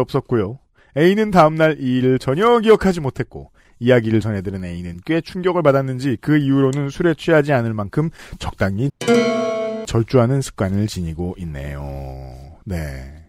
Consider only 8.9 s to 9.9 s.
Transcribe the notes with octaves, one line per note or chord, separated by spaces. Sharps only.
E3
A#3
A3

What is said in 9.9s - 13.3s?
절주하는 습관을 지니고 있네요. 네.